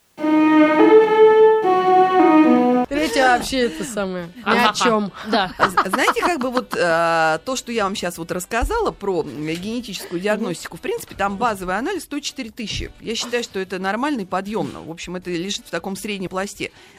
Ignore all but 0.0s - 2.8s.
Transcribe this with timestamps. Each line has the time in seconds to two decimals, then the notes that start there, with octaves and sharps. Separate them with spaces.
0.22 D#4
0.79 A4
1.07 A4
1.64 F#4
1.91 F#4
2.19 D#4
2.48 B3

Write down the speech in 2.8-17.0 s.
Третья вообще это самое. Ни о чем. Да. Знаете, как бы вот э, то, что я вам сейчас вот рассказала про генетическую диагностику, в принципе, там базовый анализ стоит 4 тысячи. Я считаю, что это нормально и подъемно. В общем, это лежит в таком среднем пласте.